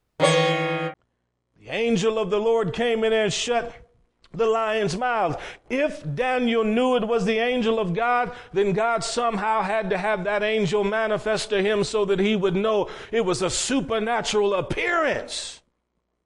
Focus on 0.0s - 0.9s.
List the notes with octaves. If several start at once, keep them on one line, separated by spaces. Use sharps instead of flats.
D#3 E3 C#5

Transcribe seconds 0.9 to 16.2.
The angel of the Lord came in and shut the lion's mouth. If Daniel knew it was the angel of God, then God somehow had to have that angel manifest to him so that he would know it was a supernatural appearance.